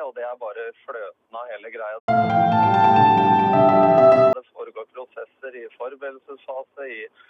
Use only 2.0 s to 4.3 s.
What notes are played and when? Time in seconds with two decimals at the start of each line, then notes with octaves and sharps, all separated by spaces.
2.08 A2 F5
2.23 E3
2.30 G5
2.37 E3
2.52 A2 A5
2.63 G3 G5
2.74 A5
2.80 A2 G5
2.96 D3 A5
3.10 G3
3.17 G5
3.24 G3
3.39 G3 G5
3.53 D3 E5
3.68 G3 E5
3.83 G3 E5
3.97 C3 E5
4.12 C3 E5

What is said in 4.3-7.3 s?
Det foregår prosesser i forberedelsesfase, i